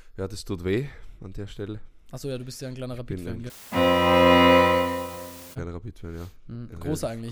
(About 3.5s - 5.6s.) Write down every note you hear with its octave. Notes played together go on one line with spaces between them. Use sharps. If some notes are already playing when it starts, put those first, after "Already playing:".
F2 C4 B4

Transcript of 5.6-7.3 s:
kleiner Rapid-Fan, ja. Mhm. Ja, Groß relativ eigentlich.